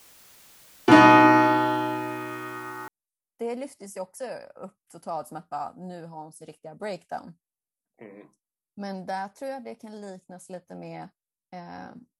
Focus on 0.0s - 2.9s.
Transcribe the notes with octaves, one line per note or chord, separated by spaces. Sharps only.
B2 D#4